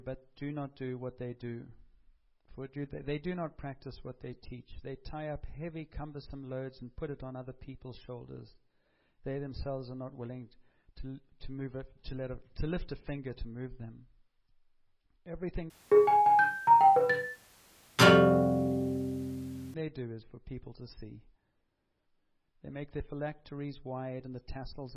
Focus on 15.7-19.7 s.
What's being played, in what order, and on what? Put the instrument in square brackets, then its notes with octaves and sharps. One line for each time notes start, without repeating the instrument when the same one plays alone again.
[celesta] G#4
G#5
G#5
G6
A#5
G5
B4
A6
[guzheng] F2 C3 G3 F4 F#4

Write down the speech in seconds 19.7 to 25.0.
they do is for people to see. They make their phylacteries wide and the tassels